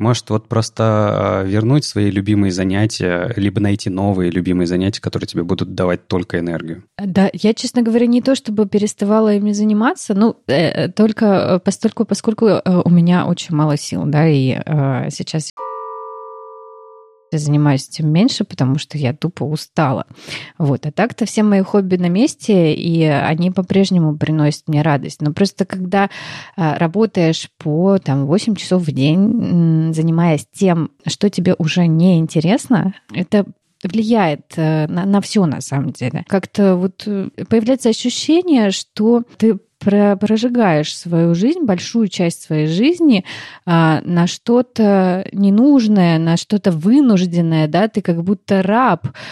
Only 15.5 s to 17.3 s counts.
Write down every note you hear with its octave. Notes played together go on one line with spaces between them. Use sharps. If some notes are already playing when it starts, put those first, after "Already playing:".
A4 C5 A#5 B5 D6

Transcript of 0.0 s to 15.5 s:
может, вот просто а, вернуть свои любимые занятия либо найти новые любимые занятия, которые тебе будут давать только энергию. Да, я, честно говоря, не то чтобы переставала ими заниматься, ну, э, только постольку, поскольку у меня очень мало сил, да, и сейчас